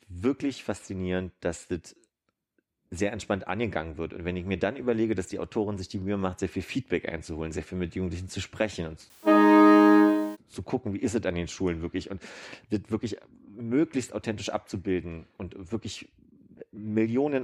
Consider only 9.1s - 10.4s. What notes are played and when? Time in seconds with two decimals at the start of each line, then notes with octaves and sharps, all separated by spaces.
9.26 G#3 D#4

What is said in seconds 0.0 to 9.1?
wirklich faszinierend, dass das sehr entspannt angegangen wird. Und wenn ich mir dann überlege, dass die Autorin sich die Mühe macht, sehr viel Feedback einzuholen, sehr viel mit Jugendlichen zu sprechen und